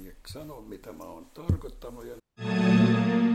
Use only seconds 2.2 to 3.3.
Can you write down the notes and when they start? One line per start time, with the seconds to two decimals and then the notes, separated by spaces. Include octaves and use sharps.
2.35 A#2 F#3 A3 A5 D#6 G#6
2.80 A#3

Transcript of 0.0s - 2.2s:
ja sanon mitä mä oon tarkoittanut ja